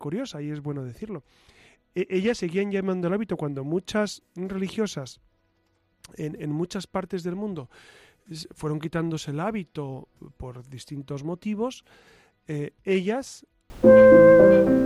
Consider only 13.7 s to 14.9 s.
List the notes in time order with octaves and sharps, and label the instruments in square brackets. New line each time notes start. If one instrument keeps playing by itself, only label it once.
[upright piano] A2 [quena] C5
[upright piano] E3
G3
C4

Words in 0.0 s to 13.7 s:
curiosa y es bueno decirlo. E, ellas seguían llamando el hábito cuando muchas religiosas en, en muchas partes del mundo fueron quitándose el hábito por distintos motivos, eh, ellas